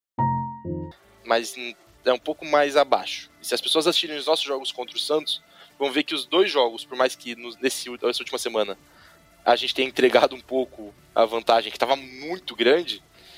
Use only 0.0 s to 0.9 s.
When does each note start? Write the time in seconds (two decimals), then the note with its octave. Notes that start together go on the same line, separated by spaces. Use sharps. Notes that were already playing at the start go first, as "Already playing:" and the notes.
0.18 F1 A#5
0.64 F2 D#3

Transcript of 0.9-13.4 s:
Mas é um pouco mais abaixo. E se as pessoas assistirem os nossos jogos contra o Santos, vão ver que os dois jogos, por mais que nos, nesse, nessa última semana a gente tenha entregado um pouco a vantagem, que estava muito grande,